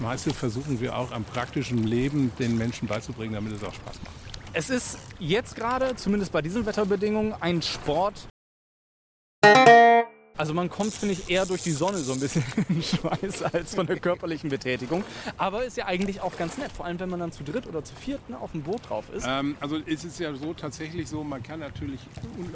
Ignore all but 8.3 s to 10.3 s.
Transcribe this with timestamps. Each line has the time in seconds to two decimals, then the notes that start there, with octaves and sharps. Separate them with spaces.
9.43 G#3
9.55 C4
9.66 A#3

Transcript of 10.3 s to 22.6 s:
Also man kommt, finde ich, eher durch die Sonne so ein bisschen in Schweiß als von der körperlichen Betätigung. Aber ist ja eigentlich auch ganz nett, vor allem wenn man dann zu dritt oder zu viert ne, auf dem Boot drauf ist. Ähm, also ist es ja so tatsächlich so, man kann natürlich